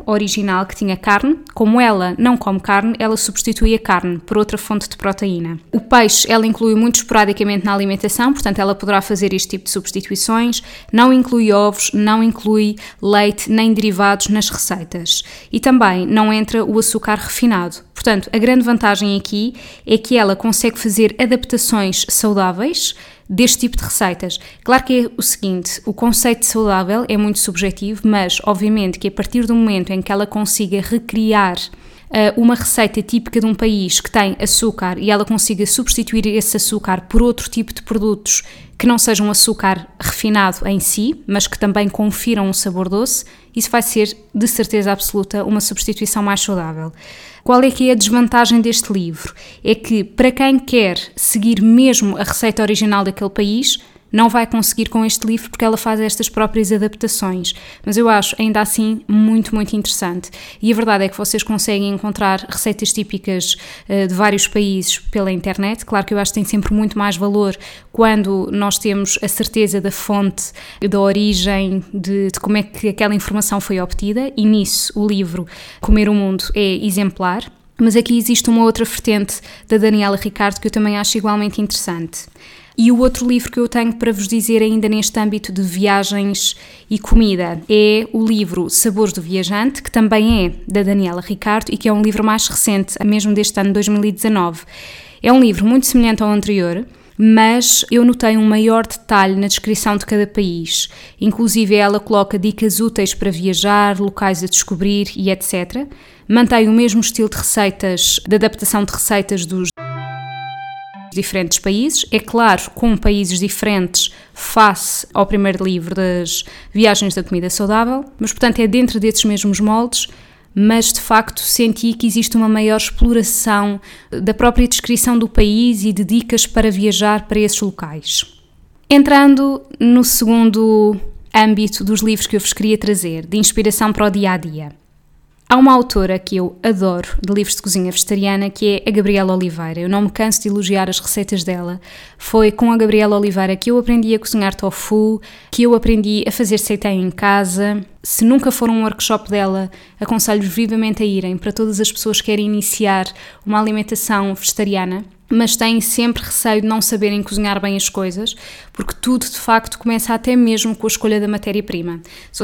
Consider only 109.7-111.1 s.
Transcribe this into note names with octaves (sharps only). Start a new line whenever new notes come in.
C3 E4
G5
G3